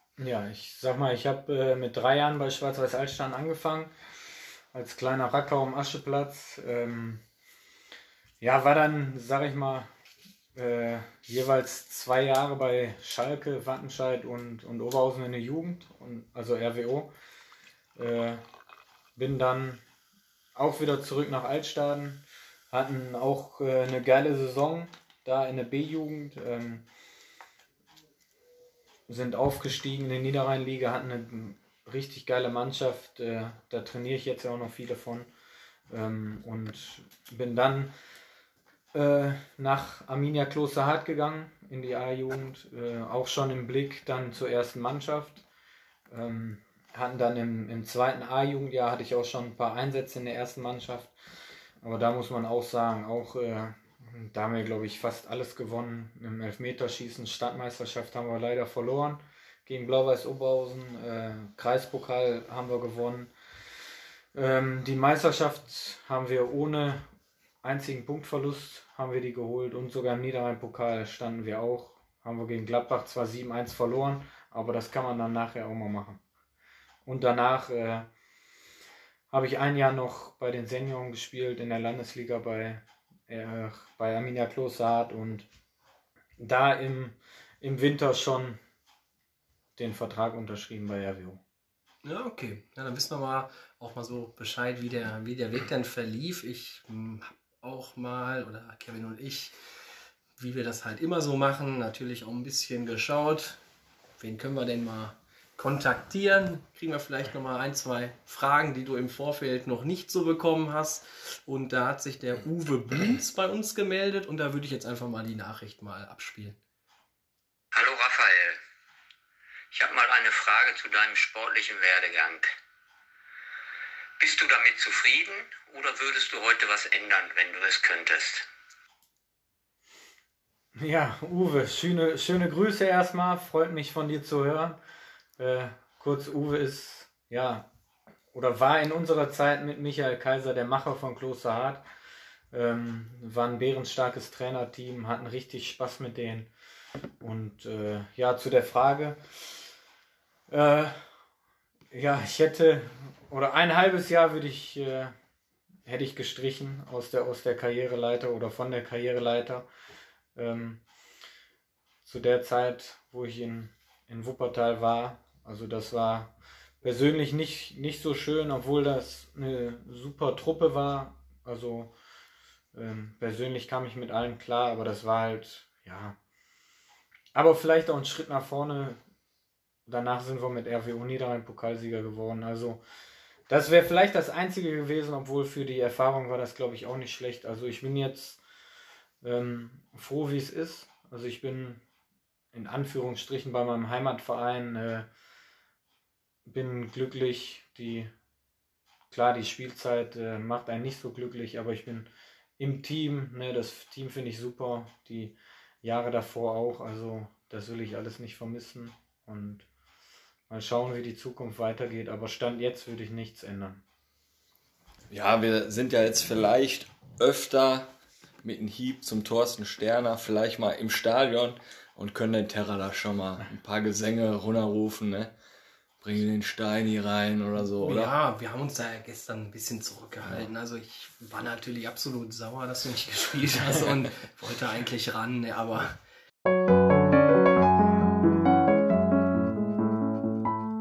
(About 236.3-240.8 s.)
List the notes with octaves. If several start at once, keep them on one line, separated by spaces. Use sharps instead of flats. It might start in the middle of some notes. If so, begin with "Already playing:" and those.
F#3 C#5
F#2 B4
D3 C#5
C#4 D5
B4
F#3
C#5
F#2
G#5
G#3
F#2
E3
C#4 F#5
G#3 C#5
F#2 E5
C#4
A2
G#3
A2
C#4
A2
A3 B5